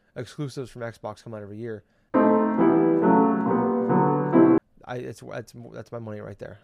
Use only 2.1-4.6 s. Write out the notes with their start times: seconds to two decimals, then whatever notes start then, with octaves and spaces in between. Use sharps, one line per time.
2.14 A3 C4 D#4
2.58 E3 G3 B3 E4
3.02 C#3 F#3 A3
3.46 A#2 G3 B3
3.89 D3 F#3 B3
4.33 B2 G3 C4 E4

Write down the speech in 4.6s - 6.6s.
I it's that's that's my money right there.